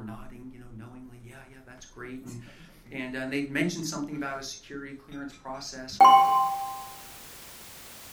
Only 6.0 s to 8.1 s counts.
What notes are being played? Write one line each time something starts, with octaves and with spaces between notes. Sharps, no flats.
G5 C6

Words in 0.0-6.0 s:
nodding, you know, knowingly, yeah, yeah, that's great. And, and uh, they mentioned something about a security clearance process.